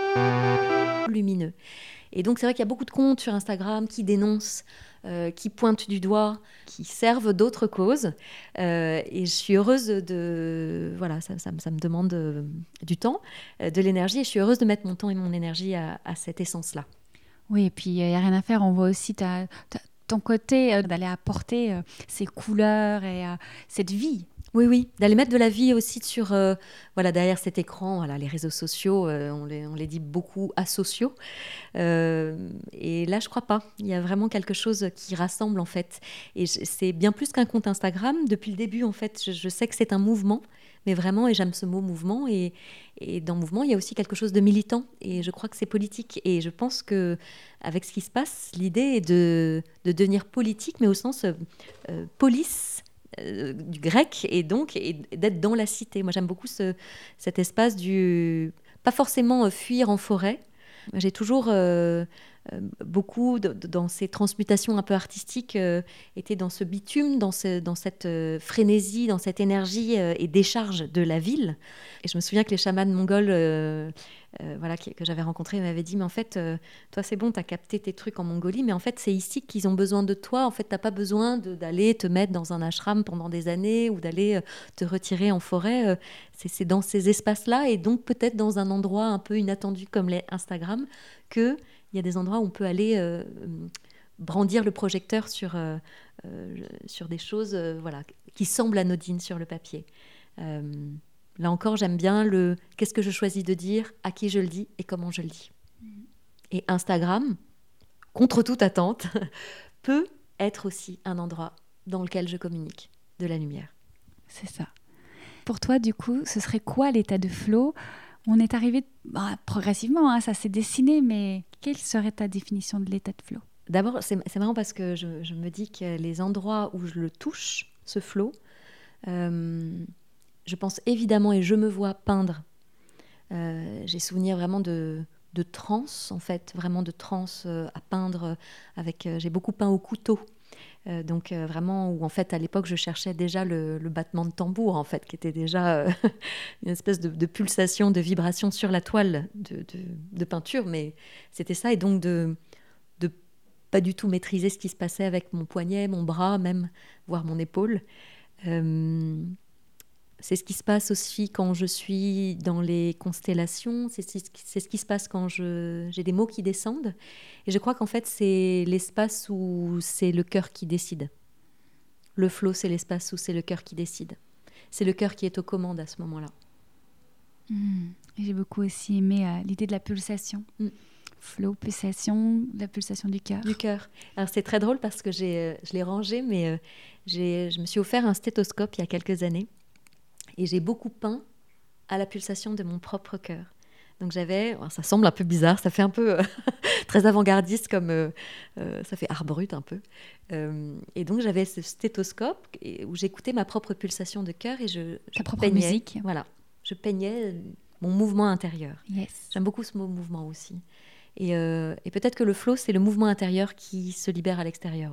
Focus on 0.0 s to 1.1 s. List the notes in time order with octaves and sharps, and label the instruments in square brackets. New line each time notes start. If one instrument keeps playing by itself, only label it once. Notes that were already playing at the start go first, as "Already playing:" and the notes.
Already playing: [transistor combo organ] G4
B2
G4
E4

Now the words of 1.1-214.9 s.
lumineux. Et donc, c'est vrai qu'il y a beaucoup de comptes sur Instagram qui dénoncent euh, qui pointent du doigt, qui servent d'autres causes. Euh, et je suis heureuse de... Voilà, ça, me demande euh, du temps, de l'énergie, et je suis heureuse de mettre mon temps et mon énergie à, cette essence-là. Oui, et puis il n'y a rien à faire, on voit aussi ta, ton côté d'aller apporter ces couleurs et cette vie oui, oui, d'aller mettre de la vie aussi sur, euh, voilà, derrière cet écran, voilà, les réseaux sociaux, euh, on, les, dit beaucoup asociaux. Euh, et là, je crois pas. Il y a vraiment quelque chose qui rassemble en fait. Et c'est bien plus qu'un compte Instagram. Depuis le début, en fait, je, sais que c'est un mouvement, mais vraiment, et j'aime ce mot mouvement. Et, et, dans mouvement, il y a aussi quelque chose de militant. Et je crois que c'est politique. Et je pense que avec ce qui se passe, l'idée est de, de, devenir politique, mais au sens police du grec et donc d'être dans la cité. Moi, j'aime beaucoup ce, cet espace du pas forcément fuir en forêt. J'ai toujours euh, beaucoup dans ces transmutations un peu artistiques euh, étaient dans ce bitume, dans, cette euh, frénésie, dans cette énergie et décharge de la ville. Et je me souviens que les chamans mongols voilà, que, j'avais rencontrés m'avaient dit, mais en fait, toi c'est bon, tu as capté tes trucs en Mongolie, mais en fait c'est ici qu'ils ont besoin de toi. En fait, tu n'as pas besoin d'aller te mettre dans un ashram pendant des années ou d'aller te retirer en forêt. c'est dans ces espaces-là et donc peut-être dans un endroit un peu inattendu comme les Instagram que il y a des endroits où on peut aller euh, brandir le projecteur sur, euh, euh, des choses voilà, qui semblent anodines sur le papier. là encore, j'aime bien le qu'est-ce que je choisis de dire, à qui je le dis et comment je le dis. Et Instagram, contre toute attente, peut être aussi un endroit dans lequel je communique de la lumière. C'est ça. Pour toi, du coup, ce serait quoi l'état de flow On est arrivé bah, progressivement, hein, ça s'est dessiné, mais quelle serait ta définition de l'état de flow? D'abord, c'est marrant parce que je, me dis que les endroits où je le touche, ce flow, euh, je pense évidemment et je me vois peindre. Euh, j'ai souvenir vraiment de, de trance, en fait, vraiment de trance euh, à peindre. avec. j'ai beaucoup peint au couteau. Donc vraiment où en fait à l'époque je cherchais déjà le, battement de tambour en fait qui était déjà une espèce de, pulsation de vibration sur la toile de, de peinture mais c'était ça. Et donc de de pas du tout maîtriser ce qui se passait avec mon poignet mon bras même voire mon épaule c'est ce qui se passe aussi quand je suis dans les constellations, c'est ce qui se passe quand j'ai des mots qui descendent. Et je crois qu'en fait, c'est l'espace où c'est le cœur qui décide. Le flot, c'est l'espace où c'est le cœur qui décide. C'est le cœur qui est aux commandes à ce moment-là. Hmm. J'ai beaucoup aussi aimé euh, l'idée de la pulsation. Hmm. Flow, pulsation, la pulsation du cœur. Du cœur. Alors c'est très drôle parce que euh, je l'ai rangé, mais euh, je me suis offert un stéthoscope il y a quelques années. Et j'ai beaucoup peint à la pulsation de mon propre cœur. Donc j'avais, ça semble un peu bizarre, ça fait un peu euh, très avant-gardiste comme euh, euh, ça fait art brut un peu. et donc j'avais ce stéthoscope où j'écoutais ma propre pulsation de cœur et je, Ta propre musique. Voilà, je peignais mon mouvement intérieur. Yes. J'aime beaucoup ce mot mouvement aussi. Et, et peut-être que le flow, c'est le mouvement intérieur qui se libère à l'extérieur